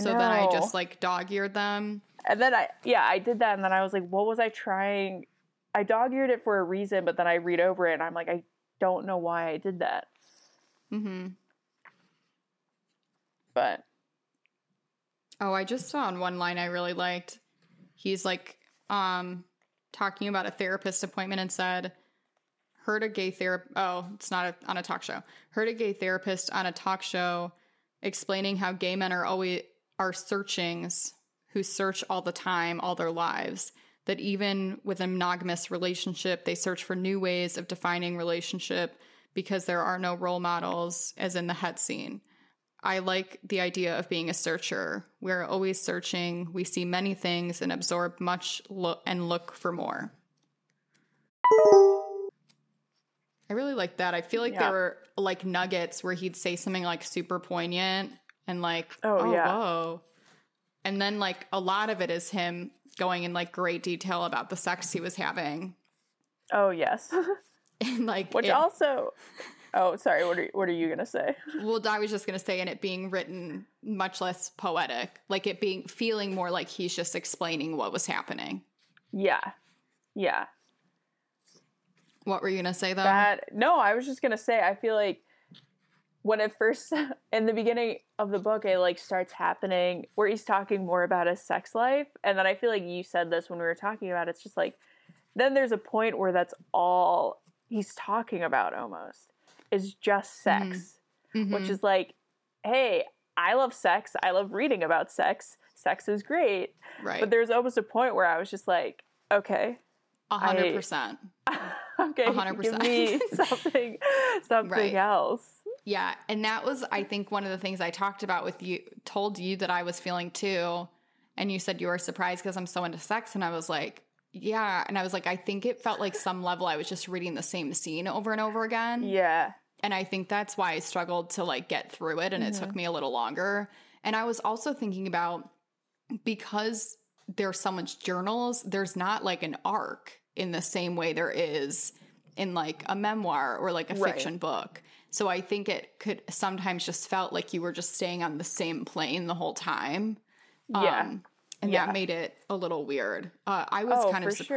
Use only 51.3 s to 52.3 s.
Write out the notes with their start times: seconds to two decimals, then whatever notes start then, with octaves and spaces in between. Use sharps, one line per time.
51.44 B5
51.51 A4
51.58 D#5
51.65 G#4
51.72 G4